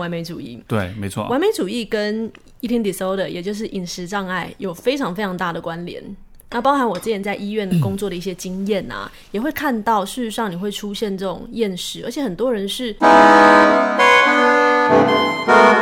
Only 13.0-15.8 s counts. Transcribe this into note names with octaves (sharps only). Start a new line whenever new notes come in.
G#3 B3 C#4 D#4 E4
B4 C#5 F#5 C6
B3 D4
G2 C3 E3 A3
C6
G#3 A3 B3 F#4 A#4